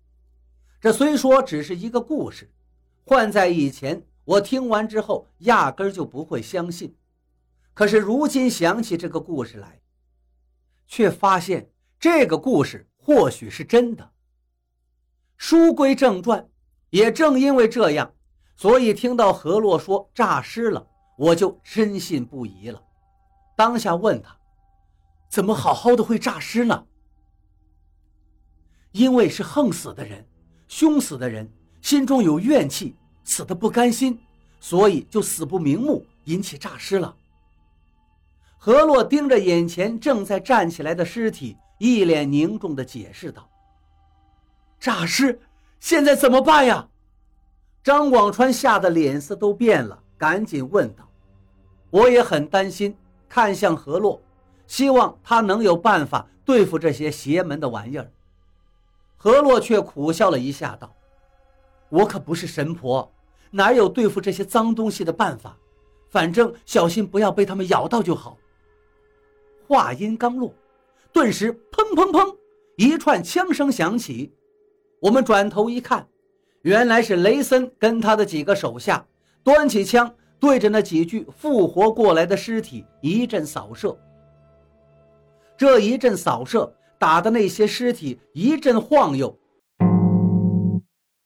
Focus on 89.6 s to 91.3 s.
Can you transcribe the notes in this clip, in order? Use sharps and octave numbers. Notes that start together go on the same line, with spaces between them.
G#2 F3 F#3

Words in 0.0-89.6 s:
这虽说只是一个故事，换在以前，我听完之后压根就不会相信。可是如今想起这个故事来，却发现这个故事。或许是真的。书归正传，也正因为这样，所以听到何洛说诈尸了，我就深信不疑了。当下问他，怎么好好的会诈尸呢？因为是横死的人，凶死的人心中有怨气，死的不甘心，所以就死不瞑目，引起诈尸了。何洛盯着眼前正在站起来的尸体。一脸凝重地解释道：“诈尸，现在怎么办呀？”张广川吓得脸色都变了，赶紧问道：“我也很担心。”看向何洛，希望他能有办法对付这些邪门的玩意儿。何洛却苦笑了一下，道：“我可不是神婆，哪有对付这些脏东西的办法？反正小心不要被他们咬到就好。”话音刚落。顿时，砰砰砰，一串枪声响起。我们转头一看，原来是雷森跟他的几个手下端起枪，对着那几具复活过来的尸体一阵扫射。这一阵扫射，打的那些尸体一阵晃悠，